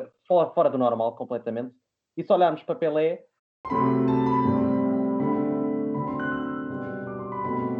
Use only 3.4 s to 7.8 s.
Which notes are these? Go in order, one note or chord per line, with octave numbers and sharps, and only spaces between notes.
C6
C3 F#3 A3 C4 B5
A5
B5
A2 G3 C4
D3 A3 C4 B5
D3 F#3 C4 B5
C6
F#6
E6
B2 G3 B3
D6
C6
B5
B2 F#3 A3 C4 B5